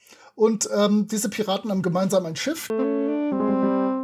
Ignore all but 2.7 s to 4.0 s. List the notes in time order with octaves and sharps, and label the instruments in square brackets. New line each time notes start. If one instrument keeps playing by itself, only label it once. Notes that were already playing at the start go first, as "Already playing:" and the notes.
Already playing: [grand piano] A3
[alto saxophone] C4
C#4
D4
[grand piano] G3 [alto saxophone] C4
[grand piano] G#3
G3
G3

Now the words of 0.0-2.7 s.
Und ähm, diese Piraten haben gemeinsam ein Schiff.